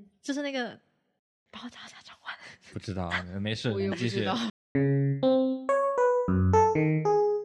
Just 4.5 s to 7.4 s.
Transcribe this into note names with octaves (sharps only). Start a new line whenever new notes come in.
C#3
C4
C#5
B4
F#2
A4
D#3
G#4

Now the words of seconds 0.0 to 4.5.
就是那个。帮我找一下中文。不知道，没事， 我也你继续不知道。